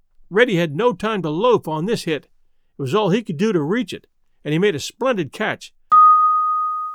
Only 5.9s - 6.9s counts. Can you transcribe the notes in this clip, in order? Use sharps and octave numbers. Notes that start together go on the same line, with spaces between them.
D#6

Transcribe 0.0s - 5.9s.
Reddy had no time to loaf on this hit. It was all he could do to reach it, and he made a splendid catch,